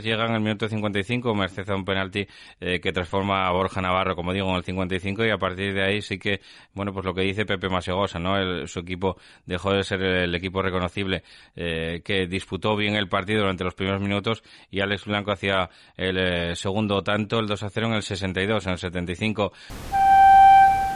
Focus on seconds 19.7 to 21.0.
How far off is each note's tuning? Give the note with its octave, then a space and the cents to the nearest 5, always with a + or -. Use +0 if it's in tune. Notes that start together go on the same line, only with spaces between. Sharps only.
G5 -5